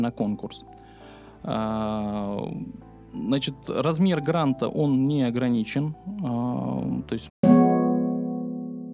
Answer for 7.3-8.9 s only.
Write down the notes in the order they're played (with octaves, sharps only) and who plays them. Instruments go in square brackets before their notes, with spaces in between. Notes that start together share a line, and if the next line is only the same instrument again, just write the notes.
[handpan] F3 G#3 B3 C#5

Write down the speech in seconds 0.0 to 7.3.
на конкурс. А, значит, размер гранта, он не ограничен, а, то есть